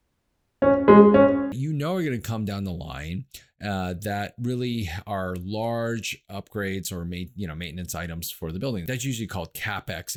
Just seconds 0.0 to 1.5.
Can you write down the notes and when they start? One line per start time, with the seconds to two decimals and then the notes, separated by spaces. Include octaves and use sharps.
0.62 C#4
0.88 G#3
1.14 C#4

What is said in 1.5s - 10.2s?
you know are going to come down the line uh, that really are large upgrades or ma- you know maintenance items for the building. That's usually called capex